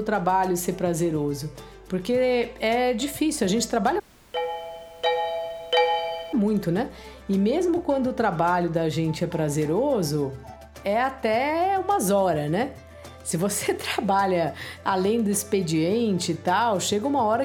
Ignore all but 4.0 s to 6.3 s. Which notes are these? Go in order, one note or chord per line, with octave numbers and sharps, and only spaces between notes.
B4 E5 G#5
B4 E5 G#5
B4 E5 G#5